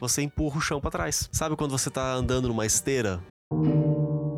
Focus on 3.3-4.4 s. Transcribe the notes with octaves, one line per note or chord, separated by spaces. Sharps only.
D#2
D3